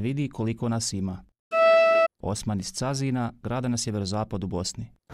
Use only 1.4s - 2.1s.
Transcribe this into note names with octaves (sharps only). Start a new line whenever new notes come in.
E5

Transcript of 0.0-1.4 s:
vidi koliko nas ima.